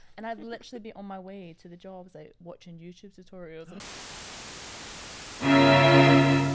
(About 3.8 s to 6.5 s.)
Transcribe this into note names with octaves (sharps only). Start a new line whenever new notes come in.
G1 C#3 F4 A#4 E5 E6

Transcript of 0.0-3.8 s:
and I'd literally be on my way to the jobs, like watching YouTube tutorials on